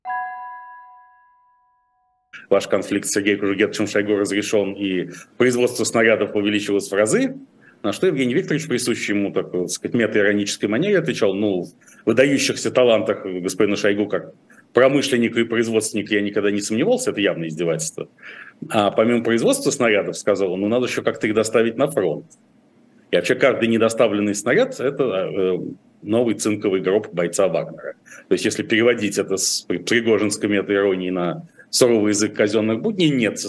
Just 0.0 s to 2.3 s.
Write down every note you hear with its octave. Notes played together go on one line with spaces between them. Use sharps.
F#5 B5 G#6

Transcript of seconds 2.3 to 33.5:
ваш конфликт с Сергеем Кужугетовичем Шойгу разрешен, и производство снарядов увеличилось в разы. На что Евгений Викторович, присущий ему такой, так сказать, мета-иронической манере, отвечал, ну, в выдающихся талантах господина Шойгу как промышленника и производственника я никогда не сомневался, это явное издевательство. А помимо производства снарядов, сказал он, ну, надо еще как-то их доставить на фронт. Вообще каждый недоставленный снаряд– это э, новый цинковый гроб бойца Вагнера. То есть если переводить это с пригожинской мета-иронии на суровый язык казенных будней, нет, со